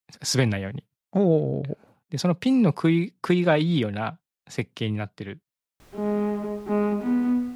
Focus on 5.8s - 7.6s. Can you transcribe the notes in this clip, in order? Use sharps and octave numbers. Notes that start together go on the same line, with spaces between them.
G#3
G#3
B3